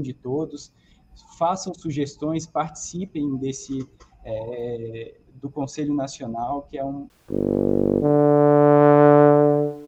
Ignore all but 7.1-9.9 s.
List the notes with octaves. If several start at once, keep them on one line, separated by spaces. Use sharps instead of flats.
G1
D3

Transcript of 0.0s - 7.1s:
de todos, façam sugestões, participem desse é, do Conselho Nacional, que é um,